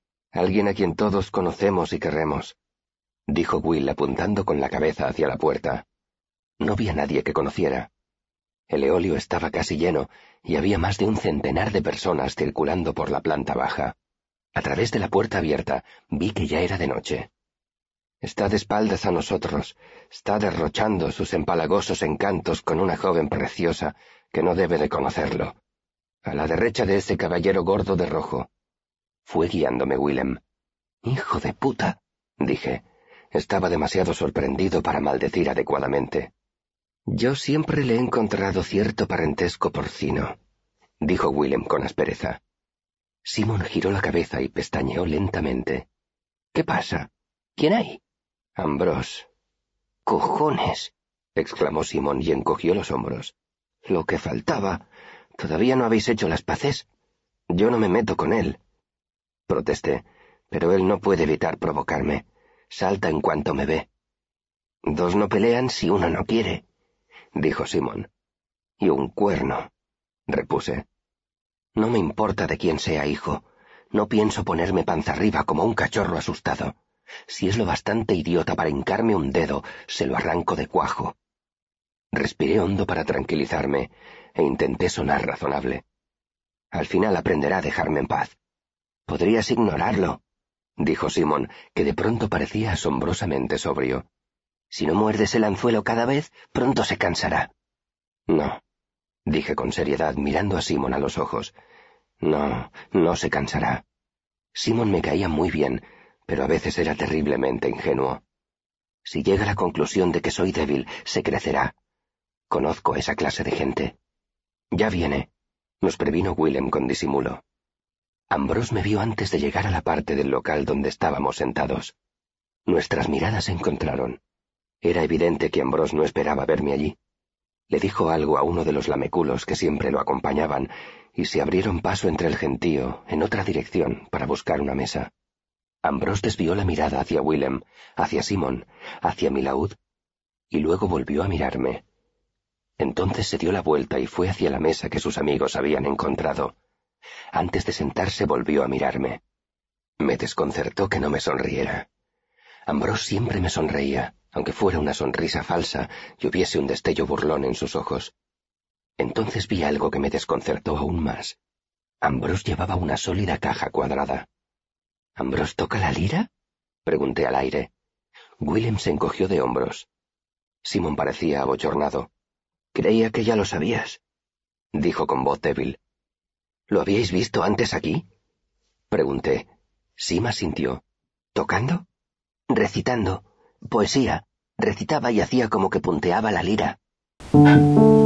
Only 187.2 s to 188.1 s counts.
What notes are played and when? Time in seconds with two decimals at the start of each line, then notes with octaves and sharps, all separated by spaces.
187.34 D3
187.55 D3
187.77 A3